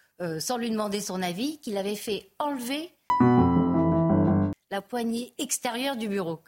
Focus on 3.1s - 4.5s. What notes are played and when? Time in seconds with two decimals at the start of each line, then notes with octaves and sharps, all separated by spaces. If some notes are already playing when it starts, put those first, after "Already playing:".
Already playing: B5
3.20 B2
3.38 F2
3.56 F1
3.74 E3
3.92 E3
4.10 G1
4.27 G1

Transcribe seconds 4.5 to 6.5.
la poignée extérieure du bureau.